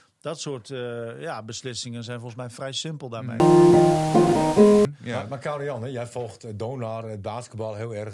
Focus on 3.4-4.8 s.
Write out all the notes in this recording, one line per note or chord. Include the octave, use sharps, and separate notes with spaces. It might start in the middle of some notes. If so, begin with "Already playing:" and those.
Already playing: D#3 F3 F4
D#3
F3 B3 F4
F4
D#3 D#4
G#3 B3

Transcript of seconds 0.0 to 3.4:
Dat soort eh, ja, beslissingen zijn volgens mij vrij simpel daarmee.